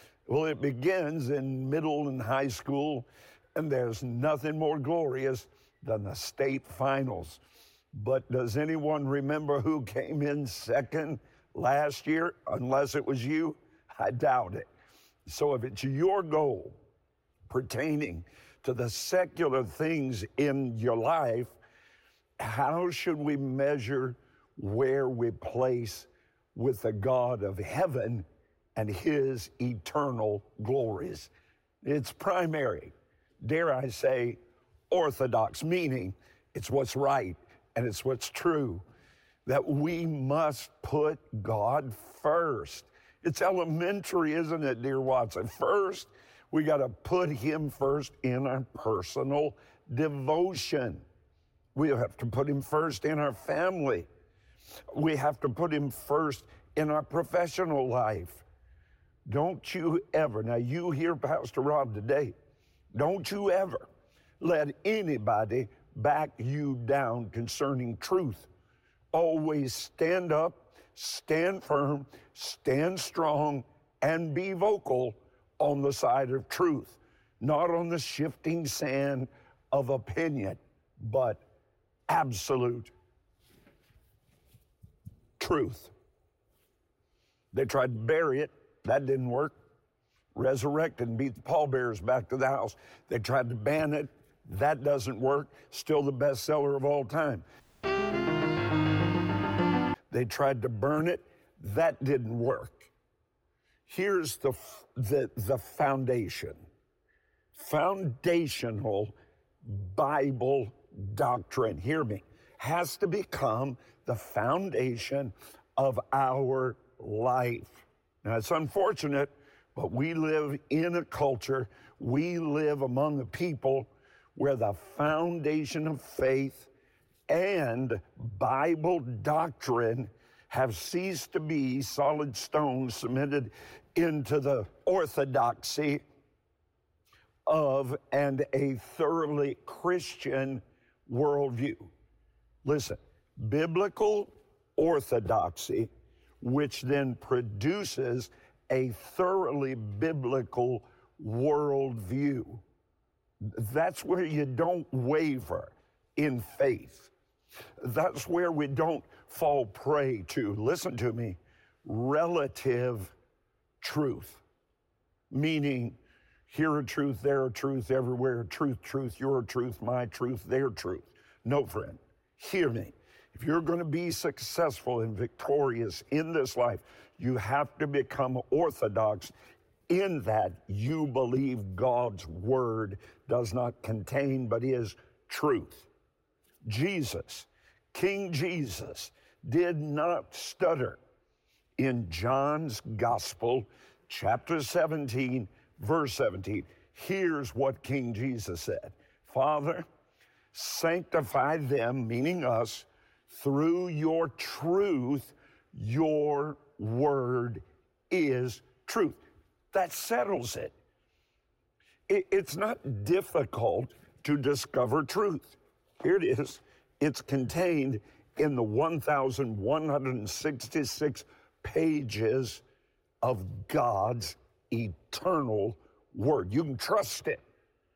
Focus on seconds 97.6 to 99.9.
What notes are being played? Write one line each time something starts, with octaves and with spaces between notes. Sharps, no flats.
C2 G4
G#3
C3 F4
D#3
D#3
G#1
D#3 D#4
G#1
F3
F3
G2
G2
F3 D4
B3